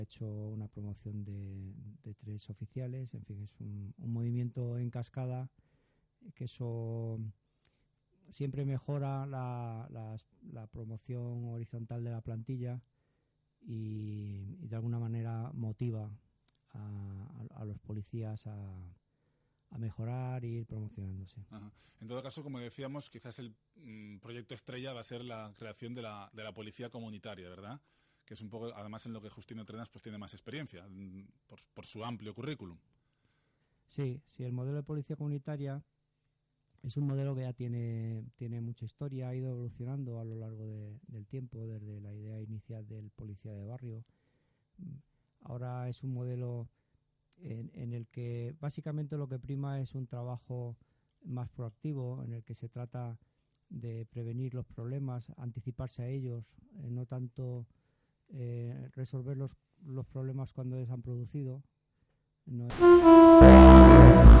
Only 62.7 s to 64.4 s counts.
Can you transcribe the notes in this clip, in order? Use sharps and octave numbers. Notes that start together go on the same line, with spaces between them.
F4
E4
C2
B1
A1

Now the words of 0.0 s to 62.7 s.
hecho una promoción de, tres oficiales. En fin, es un, movimiento en cascada que eso siempre mejora la, la promoción horizontal de la plantilla y, de alguna manera motiva a, los policías a, mejorar y ir promocionándose. En todo caso, como decíamos, quizás el mm, proyecto estrella va a ser la creación de la, de la policía comunitaria, ¿verdad? Que es un poco, además, en lo que Justino Trenas pues tiene más experiencia, mm, por, por su amplio currículum. Sí, sí, el modelo de policía comunitaria es un modelo que ya tiene, tiene mucha historia, ha ido evolucionando a lo largo del tiempo, desde la idea inicial del policía de barrio Ahora es un modelo en, el que básicamente lo que prima es un trabajo más proactivo, en el que se trata de prevenir los problemas, anticiparse a ellos, eh, no tanto eh, resolver los, los problemas cuando ya se han producido. No